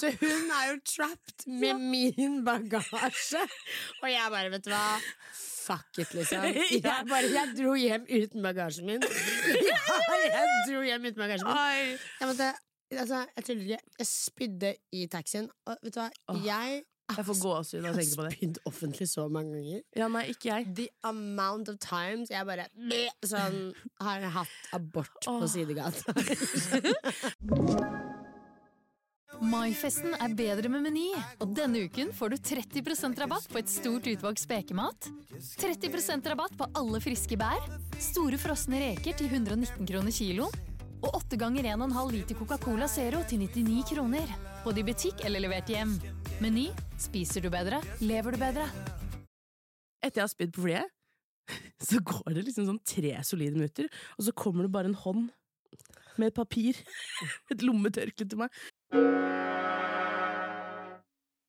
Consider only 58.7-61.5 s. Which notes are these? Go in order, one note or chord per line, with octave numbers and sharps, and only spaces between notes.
G#2 F#3 C#4 A#4 B4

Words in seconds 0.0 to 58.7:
Så hun er jo trapped med min bagasje. Og jeg bare, vet du hva Fuck it, liksom. Jeg, bare, jeg dro hjem uten bagasjen min. Ja, jeg dro hjem uten bagasjen min. Jeg måtte Altså, jeg tuller ikke. Jeg spydde i taxien. Og vet du hva, jeg Jeg får gåsehud av har tenke på det. spydd offentlig så mange ganger. Ja, nei, ikke jeg. The amount of times jeg bare bleh, Sånn har jeg hatt abort på sidegata. Maifesten er bedre med Meny, og denne uken får du 30% rabatt på et stort utvalgt spekemat. 30% rabatt på alle friske bær, store frosne reker til 119 kroner kiloen, og 8 ganger 1,5 liter Coca-Cola Zero til 99 kroner. Både i butikk eller levert hjem. Meny spiser du bedre, lever du bedre. Etter jeg har spydd på flyet, så går det liksom sånn tre solide minutter, og så kommer det bare en hånd med et papir, et lommetørkle til meg,